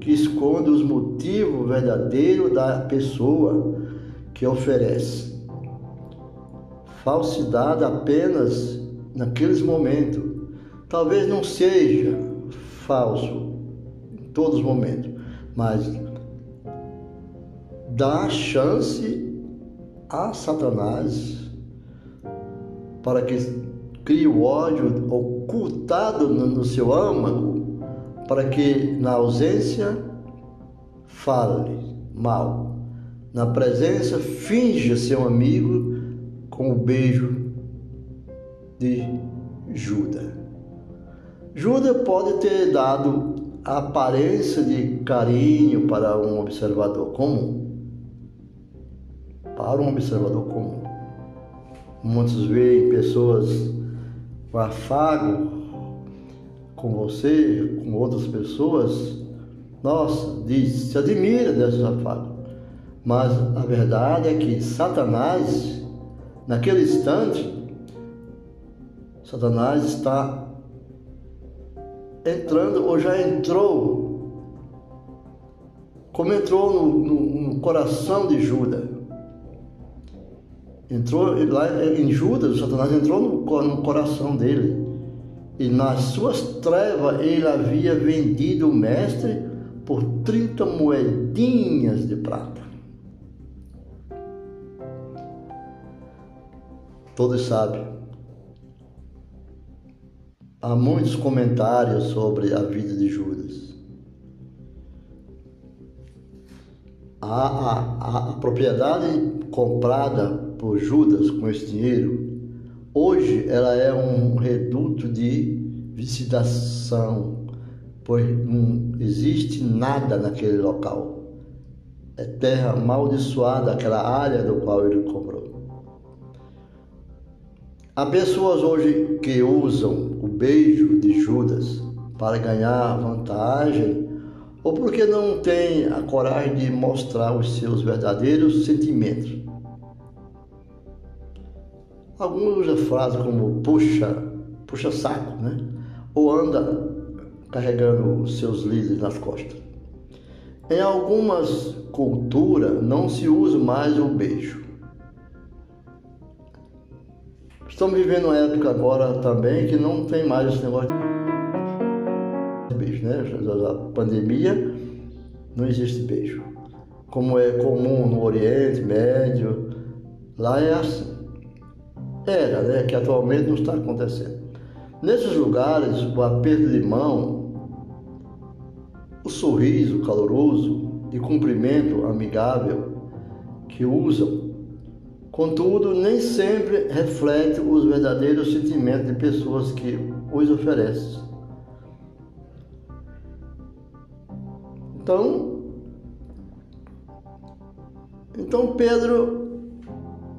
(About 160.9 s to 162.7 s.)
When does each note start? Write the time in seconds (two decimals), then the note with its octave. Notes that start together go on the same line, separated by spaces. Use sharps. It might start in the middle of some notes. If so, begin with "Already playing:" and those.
Already playing: D#3 E4
161.01 D#3
161.27 E4
161.54 F#3
161.80 A#3
162.06 F#3
162.33 C#4